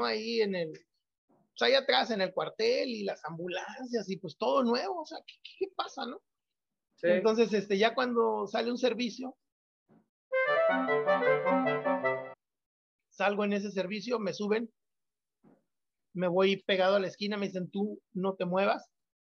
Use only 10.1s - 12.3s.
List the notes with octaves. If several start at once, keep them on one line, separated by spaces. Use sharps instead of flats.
C5
D3 D5
E5
F#3 C4 F#5
D3 E5
F#3 C4 D5
B4
D3 C5
F#3 C4 C5
D3 E5
F#3 C4 D5
C3 E5